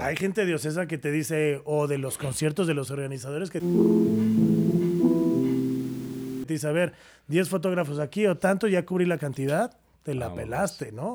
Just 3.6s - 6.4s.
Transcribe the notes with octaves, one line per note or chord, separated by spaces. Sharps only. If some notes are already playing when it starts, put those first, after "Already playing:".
Already playing: F3
A3 E4 G#4
A2
E3 G#3
F3
B3 E4
C3